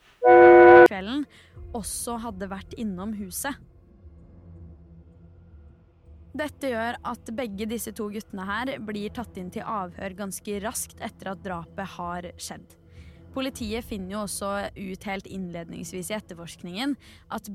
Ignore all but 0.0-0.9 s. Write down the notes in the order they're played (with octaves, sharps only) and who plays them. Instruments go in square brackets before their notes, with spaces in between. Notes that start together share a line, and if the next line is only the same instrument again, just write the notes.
[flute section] F4 B4 D#5 F#5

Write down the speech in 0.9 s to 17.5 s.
kvelden også hadde vært innom huset. Dette gjør at begge disse to guttene her blir tatt inn til avhør ganske raskt etter at drapet har skjedd. Politiet finner jo også ut helt innledningsvis i etterforskningen at